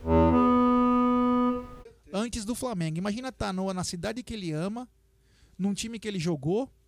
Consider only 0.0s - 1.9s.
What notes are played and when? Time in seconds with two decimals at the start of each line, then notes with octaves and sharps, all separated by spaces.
0.01 E2
0.30 B3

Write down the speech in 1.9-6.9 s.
antes do Flamengo. Imagina estar no- na cidade que ele ama, num time que ele jogou,